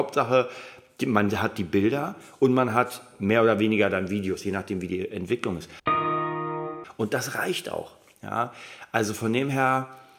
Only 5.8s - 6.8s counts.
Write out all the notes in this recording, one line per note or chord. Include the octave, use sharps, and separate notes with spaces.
D#3 F4 A#4 D#5 D#6